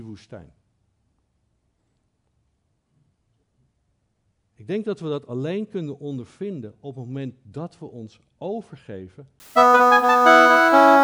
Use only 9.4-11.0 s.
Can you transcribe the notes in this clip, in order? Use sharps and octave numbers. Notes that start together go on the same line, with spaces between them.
B3 E5
B4
B3
G#5
B3
A5
E4 F#5
E4
C#4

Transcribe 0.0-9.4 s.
woestijn? Ik denk dat we dat alleen kunnen ondervinden op het moment dat we ons overgeven